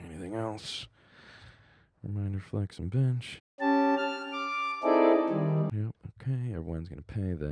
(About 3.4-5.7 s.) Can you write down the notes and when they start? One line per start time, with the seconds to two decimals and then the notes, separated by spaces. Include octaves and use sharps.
3.60 C#4 G4 A5
3.97 F6
4.33 D6
4.83 C4 D#4 E4 G#4 A4 D5
5.29 D#3 G3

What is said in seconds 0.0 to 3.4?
Anything else? Reminder, flex, and bench.